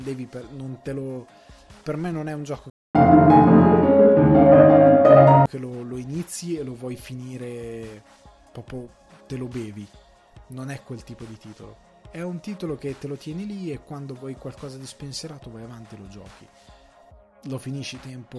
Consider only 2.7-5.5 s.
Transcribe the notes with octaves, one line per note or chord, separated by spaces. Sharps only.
F1 F5
D#3
F1 G#5
F2
G#3
C#4
G#3
D#2
C#4 F5
G#1 D#5
C#4 F5
C#4
C#3 D#5
F5
A#5